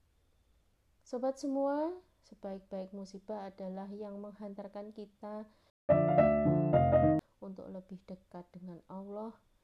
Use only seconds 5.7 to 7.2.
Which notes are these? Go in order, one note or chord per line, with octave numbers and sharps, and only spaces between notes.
D3 F3 D5 E5
F5
D2 D5 E5
D3 F3
F1 D#5 F5
D#5 F5
D#3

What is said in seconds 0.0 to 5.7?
Sobat semua, sebaik-baik musibah adalah yang menghantarkan kita